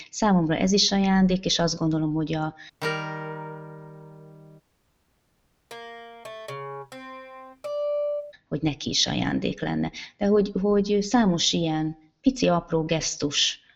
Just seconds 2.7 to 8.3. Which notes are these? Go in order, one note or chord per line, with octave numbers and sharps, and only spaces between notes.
D#3 G3 A#4
A#3
A3
C#3
C4
D5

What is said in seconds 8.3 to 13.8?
hogy neki is ajándék lenne. De hogy, hogy számos ilyen pici apró gesztus,